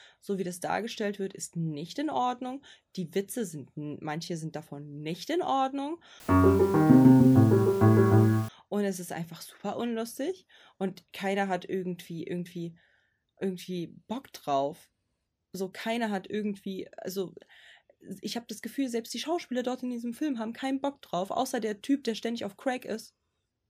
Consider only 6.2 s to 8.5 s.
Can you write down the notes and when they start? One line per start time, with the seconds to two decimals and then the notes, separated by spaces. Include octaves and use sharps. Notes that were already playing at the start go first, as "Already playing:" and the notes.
6.29 F#2
6.44 G3
6.59 G3
6.74 D#3
6.89 C3
7.05 C3
7.20 C3
7.35 A2
7.51 G3
7.66 G3
7.81 A2
7.97 G3
8.11 A2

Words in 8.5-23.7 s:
Und es ist einfach super unlustig. Und keiner hat irgendwie, irgendwie, irgendwie Bock drauf. So keiner hat irgendwie, also ich habe das Gefühl, selbst die Schauspieler dort in diesem Film haben keinen Bock drauf, außer der Typ, der ständig auf Crack ist